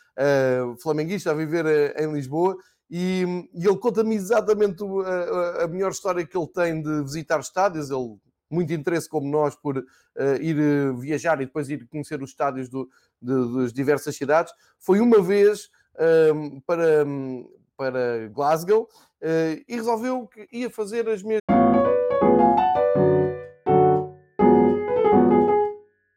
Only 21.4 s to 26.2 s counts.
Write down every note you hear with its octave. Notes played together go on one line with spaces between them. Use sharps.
A1 A2 F3 B3 C#5 F5
C#5
B4 D5
C#5
A1 A2 F3 B3 G#4 B4
F5 G#5
F#5 A5
B4 D5
F#2 D3 F#3
F#2 D3 F#3 F#4 A4
G#1 F#2 F3 B3 G#4
B4
A4
G#4
G#1 F#2 F3 B3 F#4
G#4
G#4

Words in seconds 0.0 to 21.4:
uh, flamenguista, a viver em Lisboa, e, e ele conta-me exatamente a, a, melhor história que ele tem de visitar estádios. Ele muito interesse como nós por uh, ir uh, viajar e depois ir conhecer os estádios do, de, das diversas cidades. Foi uma vez uh, para, para Glasgow uh, e resolveu que ia fazer as